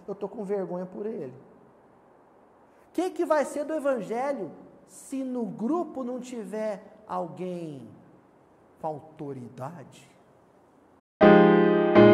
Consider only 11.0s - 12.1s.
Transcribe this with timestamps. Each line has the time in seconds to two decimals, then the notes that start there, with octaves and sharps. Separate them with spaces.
11.21 F3 G#3 D#4 G4
11.95 A#2 G#3 D#4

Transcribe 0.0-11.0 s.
Eu estou com vergonha por ele. O que, que vai ser do evangelho se no grupo não tiver alguém com autoridade?